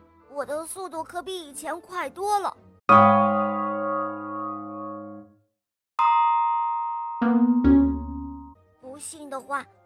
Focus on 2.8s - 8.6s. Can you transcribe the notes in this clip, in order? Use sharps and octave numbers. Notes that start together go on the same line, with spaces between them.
G#2 C#5 F5 G5 B5 D#6
A#5 C6 D#6
A#3 B3
D2 C#4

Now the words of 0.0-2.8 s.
我的速度可比以前快多了，